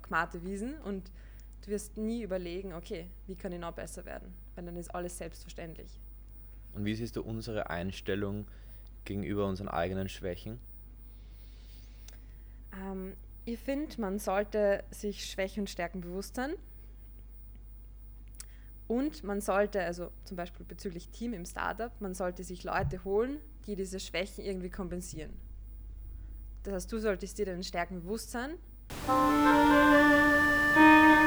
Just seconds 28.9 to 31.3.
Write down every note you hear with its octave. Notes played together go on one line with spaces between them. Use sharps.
C4 D4
A4
C5
A#4
C5
D5
D#4